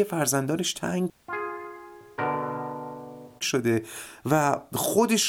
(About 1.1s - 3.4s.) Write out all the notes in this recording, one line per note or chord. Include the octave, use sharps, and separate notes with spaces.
F4 G#4
B2 D3 A#4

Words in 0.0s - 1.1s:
فرزندانش تنگ